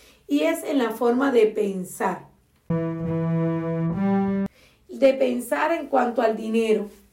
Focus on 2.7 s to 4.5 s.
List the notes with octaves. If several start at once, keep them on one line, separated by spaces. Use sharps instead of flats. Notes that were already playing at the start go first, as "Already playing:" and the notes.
Already playing: E3
E3
G3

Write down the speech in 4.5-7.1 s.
De pensar en cuanto al dinero.